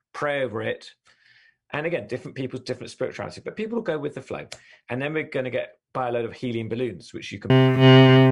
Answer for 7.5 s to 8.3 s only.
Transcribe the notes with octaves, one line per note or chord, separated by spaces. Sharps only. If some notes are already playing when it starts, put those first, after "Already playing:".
Already playing: C3
C3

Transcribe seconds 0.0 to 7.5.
pray over it. And again, different people's different spirituality, but people will go with the flow. And then we're going to get buy a load of helium balloons, which you can